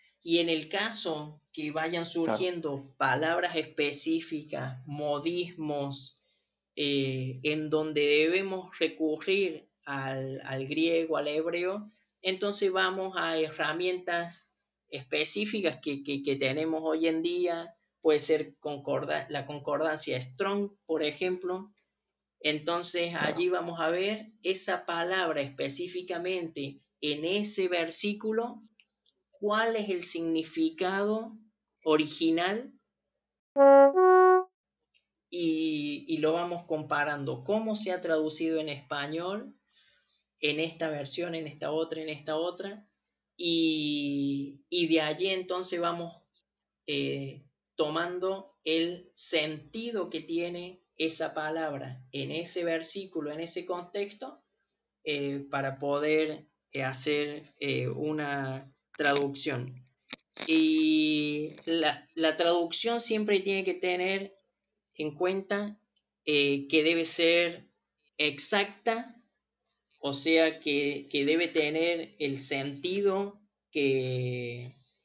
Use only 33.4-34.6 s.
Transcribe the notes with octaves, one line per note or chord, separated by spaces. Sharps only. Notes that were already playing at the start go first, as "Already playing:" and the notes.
C#4
F#4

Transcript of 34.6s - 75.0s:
y, y, lo vamos comparando, cómo se ha traducido en español, en esta versión, en esta otra, en esta otra, y, y de allí entonces vamos eh, tomando el sentido que tiene esa palabra en ese versículo, en ese contexto, eh, para poder eh, hacer eh, una traducción. Y la, la, traducción siempre tiene que tener en cuenta que debe ser exacta, o sea, que, que debe tener el sentido que,